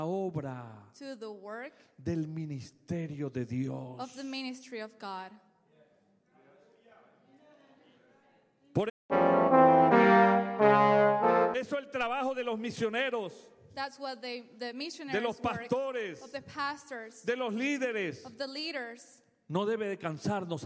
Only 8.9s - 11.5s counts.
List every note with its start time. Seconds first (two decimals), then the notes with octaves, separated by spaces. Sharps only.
9.10 E2 F3 G3 A3 C#4
9.51 F2 E3 C4
9.91 G3 A#3
10.60 C#3 G#3
11.21 F3 A#3 A4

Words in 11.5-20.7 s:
eso el trabajo de los misioneros, That's what they, the missionaries los work, pastores, of the pastors, de los líderes, of the leaders. no debe de cansarnos